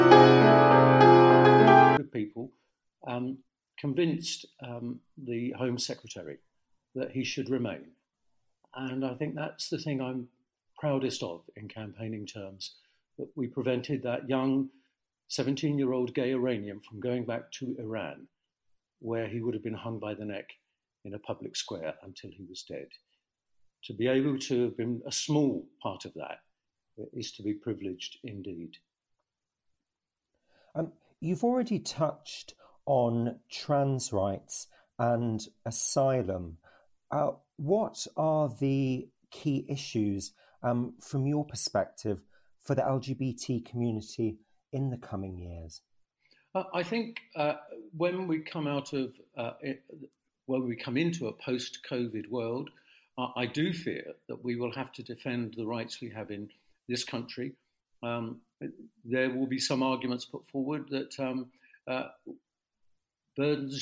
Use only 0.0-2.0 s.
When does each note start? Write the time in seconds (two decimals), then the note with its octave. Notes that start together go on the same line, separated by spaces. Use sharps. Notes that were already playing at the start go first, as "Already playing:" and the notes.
Already playing: C3 F3 D#4 E4 F#4 D5 D#5 F#5
0.11 C3 G#4 G#5
0.41 A3
0.71 C3
1.01 F3 G#4 G#5
1.31 C3
1.45 G#4 G#5
1.60 A3
1.67 G4 G5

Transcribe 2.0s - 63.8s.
of people, um, convinced um, the Home Secretary that he should remain. And I think that's the thing I'm proudest of in campaigning terms that we prevented that young 17 year old gay Iranian from going back to Iran, where he would have been hung by the neck in a public square until he was dead. To be able to have been a small part of that is to be privileged indeed. You've already touched on trans rights and asylum. Uh, what are the key issues um, from your perspective for the LGBT community in the coming years? Uh, I think uh, when we come out of, uh, it, when we come into a post COVID world, I do fear that we will have to defend the rights we have in this country. Um, there will be some arguments put forward that um, uh, burdens